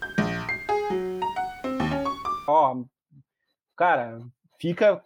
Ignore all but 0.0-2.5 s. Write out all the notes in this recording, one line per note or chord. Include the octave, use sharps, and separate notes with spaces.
G6
A#1
C7
G#4
F#3
A#5
F#5
C4
D#2
C#4
C#6
D6